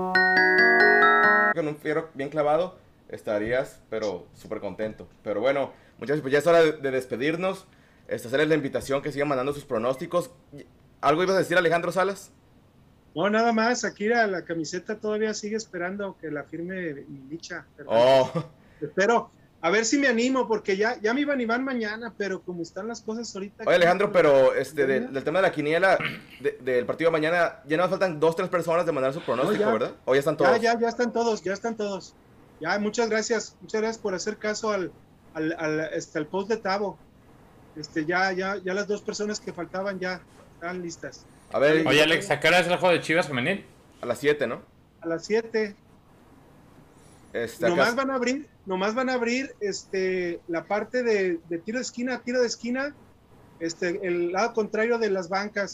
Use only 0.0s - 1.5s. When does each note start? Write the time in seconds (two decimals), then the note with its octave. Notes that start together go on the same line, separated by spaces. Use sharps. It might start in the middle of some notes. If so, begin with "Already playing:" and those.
Already playing: F#3
0.15 F#4 F#6 A#6
0.36 D#4 G#6 B6
0.58 A#3 G#6 B6
0.80 G#4 F#6 A#6
1.01 D#4 E6 G#6
1.23 G#3 F#6 A#6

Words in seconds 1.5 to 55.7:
que con un fierro bien clavado estarías, pero súper contento. Pero bueno, muchachos, pues ya es hora de, de despedirnos. Este, hacerles la invitación que sigan mandando sus pronósticos. ¿Algo ibas a decir, Alejandro Salas? No, nada más, Akira, la camiseta todavía sigue esperando que la firme mi licha. Oh, Espero, a ver si me animo, porque ya, ya me iban y van mañana, pero como están las cosas ahorita. oye Alejandro, pero este, de- del tema de la quiniela de- del partido de mañana, ya nos faltan dos, tres personas de mandar su pronóstico, No, ya. ¿verdad? O ya están todos. Ya, ya, ya están todos, ya están todos. Ya, muchas gracias, muchas gracias por hacer caso al, al, al, este, al post de Tavo. Este, ya, ya, ya las dos personas que faltaban ya están listas. A ver, Oye, Alex, ¿a qué hora es el juego de Chivas femenil? a las 7, ¿no? A las 7, Este, nomás van a abrir, nomás van a abrir este, la parte de, de tiro de esquina, tiro de esquina, este, el lado contrario de las bancas.